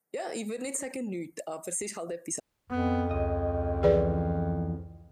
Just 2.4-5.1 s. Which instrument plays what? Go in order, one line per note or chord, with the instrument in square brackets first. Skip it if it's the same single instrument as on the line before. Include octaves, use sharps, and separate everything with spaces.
[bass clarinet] F2 [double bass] B3
[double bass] C#2 [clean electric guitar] D#5
[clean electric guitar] E2 E3 F3 [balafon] G#4 B4 D5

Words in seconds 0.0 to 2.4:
ja, ich würde nicht sagen nichts, aber es ist halt etwas